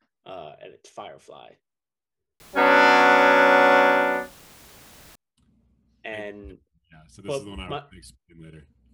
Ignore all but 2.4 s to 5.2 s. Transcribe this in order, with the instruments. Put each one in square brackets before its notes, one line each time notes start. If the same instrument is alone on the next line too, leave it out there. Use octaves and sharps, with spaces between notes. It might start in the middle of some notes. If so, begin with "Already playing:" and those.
[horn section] F#3 B3 C#4 D4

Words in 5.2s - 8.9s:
And Yeah, so this is the one I will explain later.